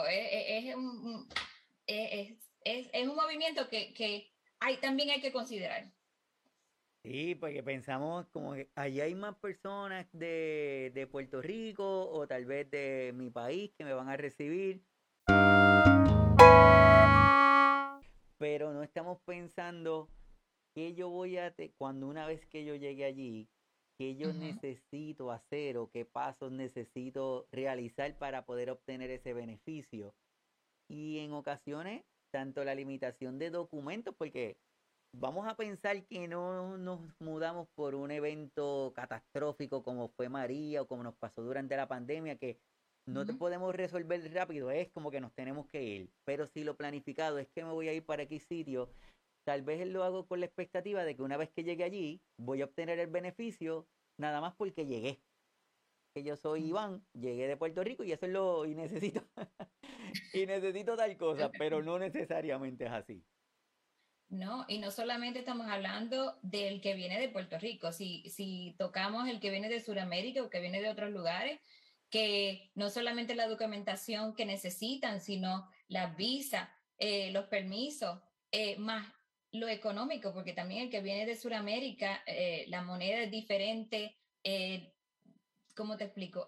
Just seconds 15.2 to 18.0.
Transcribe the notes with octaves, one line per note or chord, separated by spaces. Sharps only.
G2 D#4 F5
G2 C#4
D#2 G#2
C#4 B4 E5 G#5
D6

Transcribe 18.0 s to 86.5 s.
pero no estamos pensando que yo voy a, te cuando una vez que yo llegue allí, qué yo uh -huh. necesito hacer o qué pasos necesito realizar para poder obtener ese beneficio. Y en ocasiones, tanto la limitación de documentos, porque vamos a pensar que no nos mudamos por un evento catastrófico como fue María o como nos pasó durante la pandemia, que no uh -huh. te podemos resolver rápido, es como que nos tenemos que ir. Pero si lo planificado es que me voy a ir para X sitio, Tal vez lo hago con la expectativa de que una vez que llegue allí voy a obtener el beneficio nada más porque llegué. Que yo soy Iván, llegué de Puerto Rico y eso es lo y necesito y necesito tal cosa, pero no necesariamente es así. No, y no solamente estamos hablando del que viene de Puerto Rico, si, si tocamos el que viene de Sudamérica o que viene de otros lugares, que no solamente la documentación que necesitan, sino la visa, eh, los permisos, eh, más lo económico, porque también el que viene de Sudamérica, eh, la moneda es diferente, eh, ¿cómo te explico?